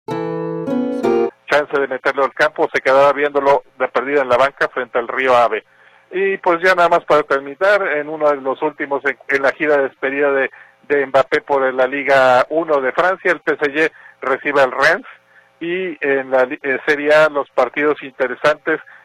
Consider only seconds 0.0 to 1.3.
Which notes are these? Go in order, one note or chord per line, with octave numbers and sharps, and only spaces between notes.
E3 A4
B3 C#4
A#3 F4 G4 G#4 A#4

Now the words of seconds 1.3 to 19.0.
chance de meterlo al campo, se quedará viéndolo de perdida en la banca frente al Río Ave. Y pues ya nada más para terminar, en uno de los últimos, en, la gira de despedida de, de Mbappé por la Liga 1 de Francia, el PSG recibe al Rennes y en la eh, Serie A los partidos interesantes